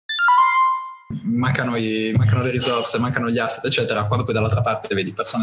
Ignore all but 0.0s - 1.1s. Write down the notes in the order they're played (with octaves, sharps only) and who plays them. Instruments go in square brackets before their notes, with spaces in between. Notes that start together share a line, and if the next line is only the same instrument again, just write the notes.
[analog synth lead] A6
F6
B5
C6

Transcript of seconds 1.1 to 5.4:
mancano, i, mancano, le risorse, mancano gli asset, eccetera, quando poi dall'altra parte vedi persone